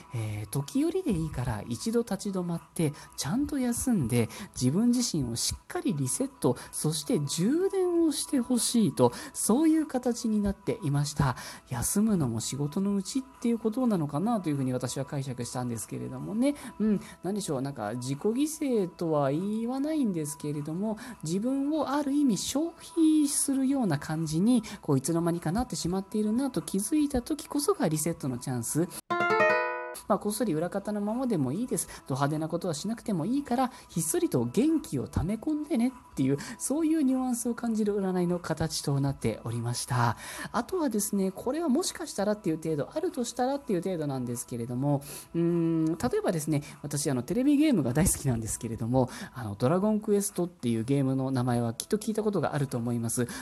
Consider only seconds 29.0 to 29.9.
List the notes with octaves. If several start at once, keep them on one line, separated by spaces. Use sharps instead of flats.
F4
F5
A4
D#5
B4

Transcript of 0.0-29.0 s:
えー、時折でいいから一度立ち止まって、ちゃんと休んで、自分自身をしっかりリセット、そして充電をしてほしいと、そういう形になっていました。休むのも仕事のうちっていうことなのかなというふうに私は解釈したんですけれどもね。うん、何でしょう、なんか自己犠牲とは言わないんですけれども、自自分をある意味消費するような感じに、こういつの間にかなってしまっているなと気づいた時こそがリセットのチャンス。